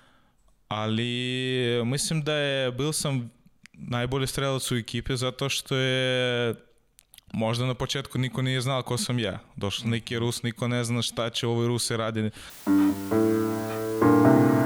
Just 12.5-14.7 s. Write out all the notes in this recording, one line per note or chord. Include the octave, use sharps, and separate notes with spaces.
G2
G2
A2
G2 A#2
A2 C3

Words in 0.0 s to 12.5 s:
Ali mislim da je, bil sam najbolji strelac u ekipi zato što je Možda na početku niko nije znao ko sam ja. Došao neki Rus, niko ne zna šta će ovoj Ruse radi